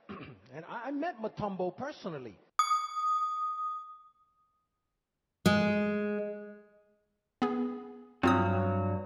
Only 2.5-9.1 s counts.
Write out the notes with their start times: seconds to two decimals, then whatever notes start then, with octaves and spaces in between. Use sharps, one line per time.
2.59 D#6
5.46 G#3
7.42 B3 G#4
8.23 G2 F#3 C4 F4 D#6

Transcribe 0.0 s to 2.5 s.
and I met Mutombo personally.